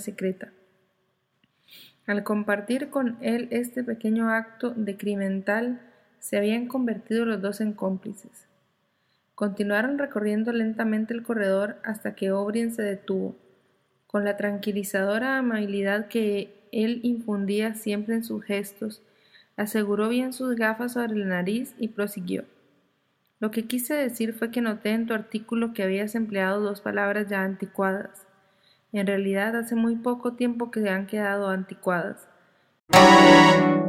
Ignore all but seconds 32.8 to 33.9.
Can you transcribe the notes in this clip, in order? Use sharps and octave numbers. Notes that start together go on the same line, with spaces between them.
E3 F#3 G3 D4 F#4 C#5 A#5 B5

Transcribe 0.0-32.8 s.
secreta. Al compartir con él este pequeño acto decrimental, se habían convertido los dos en cómplices. Continuaron recorriendo lentamente el corredor hasta que O'Brien se detuvo. Con la tranquilizadora amabilidad que él infundía siempre en sus gestos, aseguró bien sus gafas sobre la nariz y prosiguió. Lo que quise decir fue que noté en tu artículo que habías empleado dos palabras ya anticuadas. En realidad hace muy poco tiempo que se han quedado anticuadas.